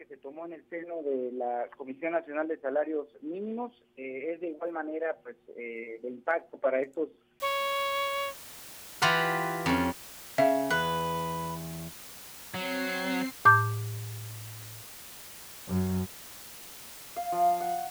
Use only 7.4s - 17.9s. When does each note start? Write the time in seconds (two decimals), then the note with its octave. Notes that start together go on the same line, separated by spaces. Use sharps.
7.42 C#5
9.02 E3 F4 G4 B4 F#5
9.66 F2 C#4
10.38 C#3 E5 F5
10.70 E2 B4 F#6
12.54 F#3 C4 C7
13.45 A2 D6 G6
15.68 F#2
17.16 F5
17.32 F3
17.61 F#5